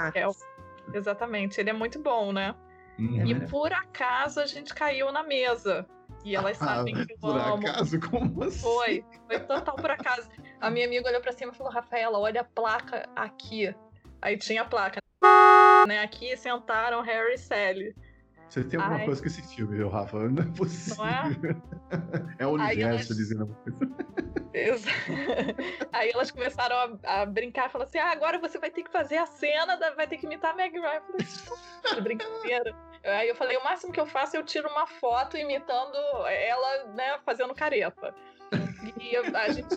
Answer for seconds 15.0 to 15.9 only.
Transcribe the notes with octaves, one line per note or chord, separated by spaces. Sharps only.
F#4 G#4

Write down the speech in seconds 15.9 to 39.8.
né? Aqui sentaram Harry e Sally. Você tem alguma Ai. coisa com esse filme, viu, Rafa? Não é possível. Não é? É o universo elas- dizendo uma coisa. Exa- Aí elas começaram a, a brincar, falaram assim: ah, agora você vai ter que fazer a cena, da- vai ter que imitar a Meg Ryan. Eu falei, "Pô, que brincadeira. Aí eu falei: o máximo que eu faço é eu tiro uma foto imitando ela, né, fazendo careta. E a gente